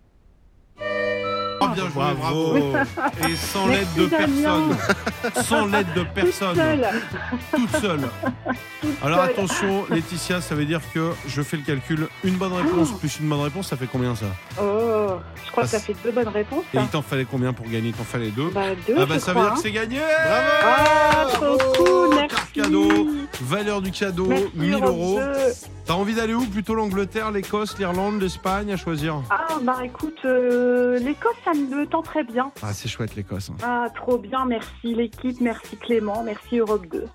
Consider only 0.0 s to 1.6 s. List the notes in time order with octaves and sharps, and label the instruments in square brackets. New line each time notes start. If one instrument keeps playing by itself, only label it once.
[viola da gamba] G#2 B4 D5 [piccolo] D#5
[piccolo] E6